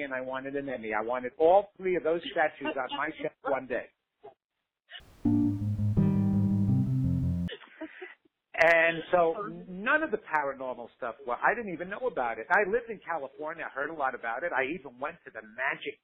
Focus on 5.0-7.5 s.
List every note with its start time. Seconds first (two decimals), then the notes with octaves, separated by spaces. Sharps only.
5.25 G#2 A#3 D4
5.43 G#2
5.61 G#2
5.78 G#2
5.97 G#2 D#3 G3
6.15 G#2
6.33 G#2
6.51 G#2
6.68 C3
6.86 C3
7.04 F2
7.23 F2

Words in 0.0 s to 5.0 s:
and I wanted an Emmy. I wanted all three of those statues on my shelf one day.